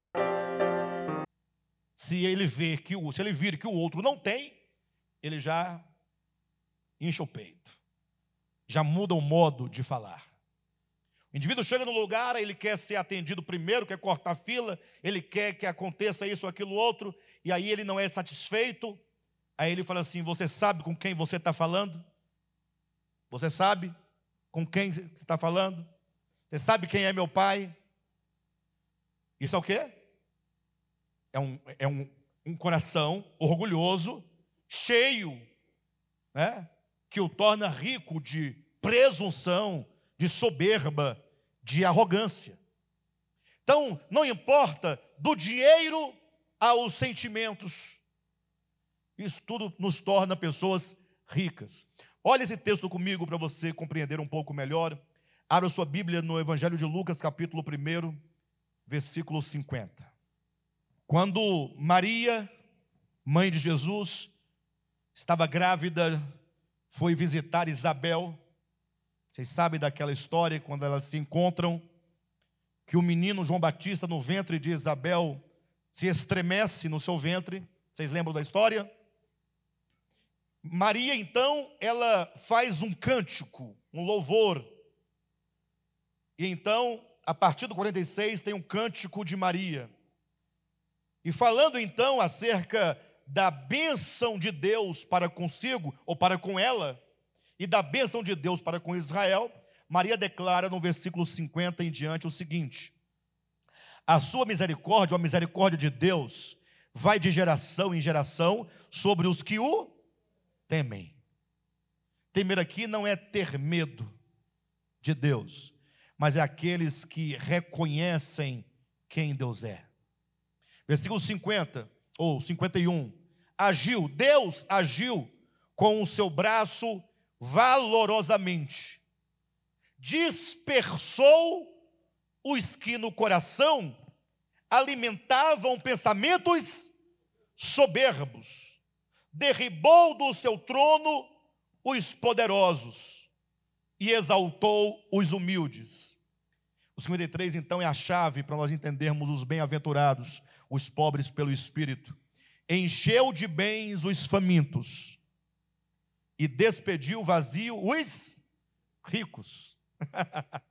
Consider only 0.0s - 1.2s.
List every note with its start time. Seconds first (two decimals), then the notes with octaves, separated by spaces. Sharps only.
0.15 F3 C4 G4 D5
0.60 F3 C4 G4 D5
1.08 D#3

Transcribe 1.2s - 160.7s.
Se ele ver que o, se ele vir que o outro não tem, ele já incha o peito. Já muda o modo de falar. O indivíduo chega no lugar, ele quer ser atendido primeiro, quer cortar fila, ele quer que aconteça isso aquilo outro, e aí ele não é satisfeito, Aí ele fala assim: Você sabe com quem você está falando? Você sabe com quem você está falando? Você sabe quem é meu pai? Isso é o quê? É um, é um, um coração orgulhoso, cheio, né? que o torna rico de presunção, de soberba, de arrogância. Então, não importa do dinheiro aos sentimentos, isso tudo nos torna pessoas ricas. Olha esse texto comigo para você compreender um pouco melhor. Abra sua Bíblia no Evangelho de Lucas, capítulo 1, versículo 50. Quando Maria, mãe de Jesus, estava grávida, foi visitar Isabel. Vocês sabem daquela história quando elas se encontram, que o menino João Batista no ventre de Isabel se estremece no seu ventre. Vocês lembram da história? Maria, então, ela faz um cântico, um louvor. E então, a partir do 46, tem um cântico de Maria. E falando então acerca da bênção de Deus para consigo, ou para com ela, e da bênção de Deus para com Israel, Maria declara no versículo 50 em diante o seguinte: A sua misericórdia, a misericórdia de Deus, vai de geração em geração sobre os que o temem. Temer aqui não é ter medo de Deus, mas é aqueles que reconhecem quem Deus é. Versículo 50 ou 51. Agiu, Deus agiu com o seu braço valorosamente, dispersou os que no coração alimentavam pensamentos soberbos derribou do seu trono os poderosos e exaltou os humildes. O 53, então, é a chave para nós entendermos os bem-aventurados, os pobres pelo Espírito. Encheu de bens os famintos e despediu vazio os ricos.